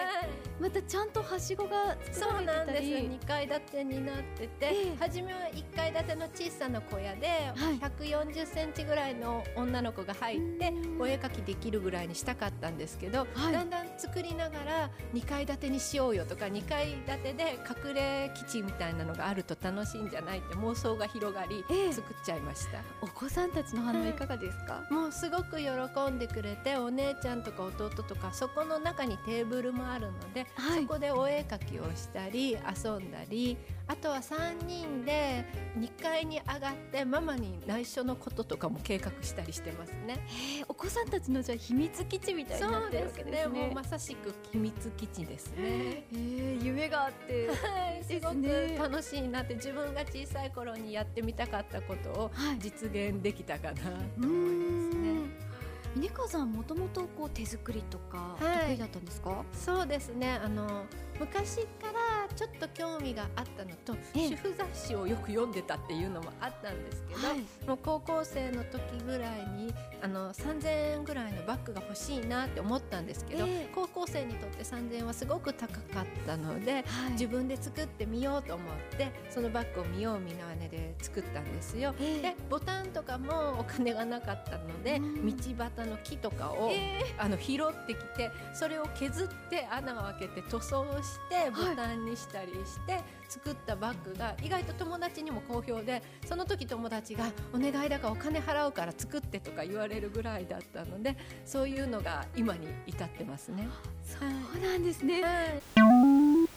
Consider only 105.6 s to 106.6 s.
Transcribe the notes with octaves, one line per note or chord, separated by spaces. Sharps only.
A3
B3
C#4
D4
E4